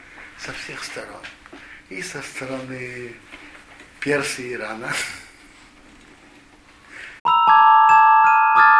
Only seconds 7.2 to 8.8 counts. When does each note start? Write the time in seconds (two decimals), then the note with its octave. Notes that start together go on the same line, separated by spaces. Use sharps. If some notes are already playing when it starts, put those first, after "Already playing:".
7.25 A#5 B5 E6 F7
7.47 A5 D6 G#6
7.89 A5 D6 G#6 E7
8.24 F6 D#7
8.55 A5 D6 D#6 F6 G#6 A6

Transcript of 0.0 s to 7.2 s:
со всех сторон. И со стороны Персии Ирана.